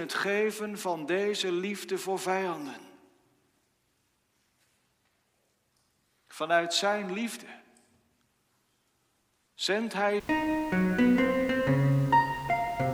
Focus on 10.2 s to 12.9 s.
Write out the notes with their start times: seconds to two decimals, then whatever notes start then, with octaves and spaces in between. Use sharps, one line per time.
10.29 D#4
10.72 F#3
10.98 B3
11.18 C4
11.49 C4
11.67 C#3
12.12 A#5
12.50 F5
12.80 C3